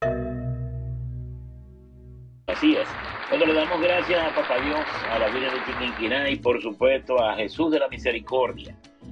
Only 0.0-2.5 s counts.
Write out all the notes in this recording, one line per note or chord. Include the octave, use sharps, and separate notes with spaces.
C2 B2 A#4 D#5 E5